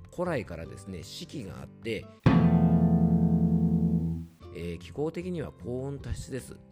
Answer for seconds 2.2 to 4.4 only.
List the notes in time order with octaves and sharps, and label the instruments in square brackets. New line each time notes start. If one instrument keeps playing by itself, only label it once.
[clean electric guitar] E2 [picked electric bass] B2 F3 A3